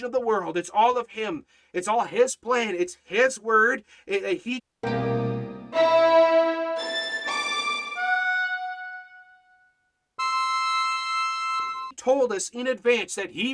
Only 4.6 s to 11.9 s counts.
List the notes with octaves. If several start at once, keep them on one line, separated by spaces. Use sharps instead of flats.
C2 B2 A#3 G4 A#4 D5 G5 D#6
E4
A6
D6
F#5
C6 E6